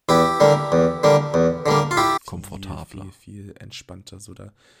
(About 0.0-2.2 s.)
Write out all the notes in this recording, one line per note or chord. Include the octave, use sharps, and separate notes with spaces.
E2 E4 G4
D3 G3 A#3
E2
D3 G3 A#3
E2
D3 G3 A#3
F4
E4 G4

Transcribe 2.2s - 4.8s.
viel, komfortabler. Viel, viel entspannter. So, da